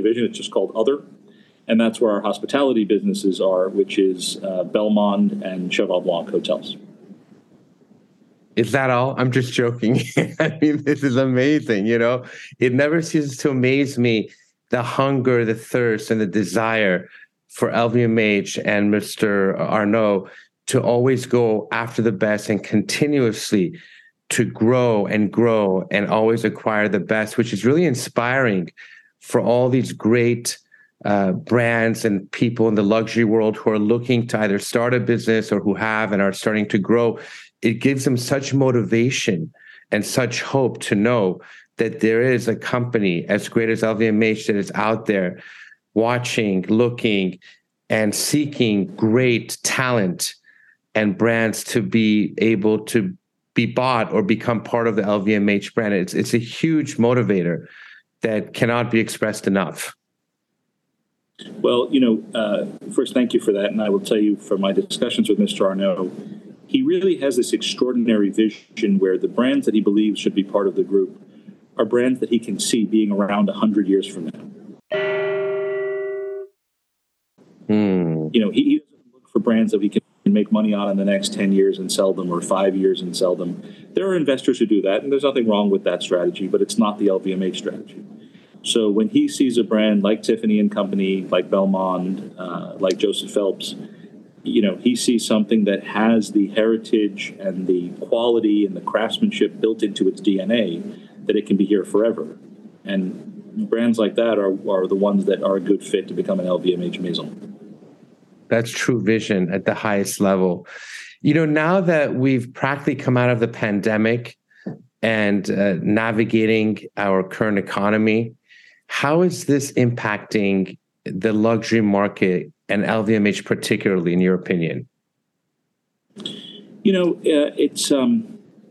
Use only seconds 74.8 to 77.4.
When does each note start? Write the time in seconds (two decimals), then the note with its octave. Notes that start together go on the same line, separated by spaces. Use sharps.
74.92 F#4 G4 D#5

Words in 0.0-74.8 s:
division; it's just called Other, and that's where our hospitality businesses are, which is uh, Belmond and Cheval Blanc hotels. Is that all? I'm just joking. I mean, this is amazing. You know, it never ceases to amaze me the hunger, the thirst, and the desire for LVMH and Mr. Arnault to always go after the best and continuously to grow and grow and always acquire the best, which is really inspiring for all these great uh, brands and people in the luxury world who are looking to either start a business or who have and are starting to grow. It gives them such motivation and such hope to know that there is a company as great as LVMH that is out there watching, looking, and seeking great talent and brands to be able to be bought or become part of the LVMH brand. It's it's a huge motivator that cannot be expressed enough. Well, you know, uh, first, thank you for that. And I will tell you from my discussions with Mr. Arnault, he really has this extraordinary vision where the brands that he believes should be part of the group are brands that he can see being around 100 years from now.